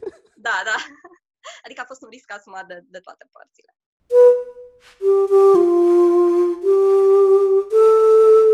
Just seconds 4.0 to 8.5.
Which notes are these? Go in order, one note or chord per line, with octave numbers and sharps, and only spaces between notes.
B4
G4
G4
F4
G4
A4